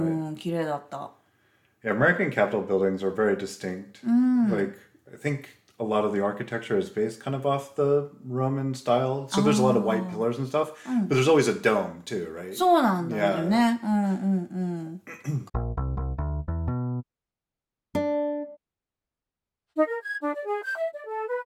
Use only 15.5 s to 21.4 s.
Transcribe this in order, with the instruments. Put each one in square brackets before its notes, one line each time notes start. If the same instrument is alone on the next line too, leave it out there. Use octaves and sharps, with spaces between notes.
[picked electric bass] A#1
C2
C2
D2
E2
B2
[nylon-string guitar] D4
[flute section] D#4
A#4
G#6
D4
D5
G#4
G6
E5
D5
A4
B4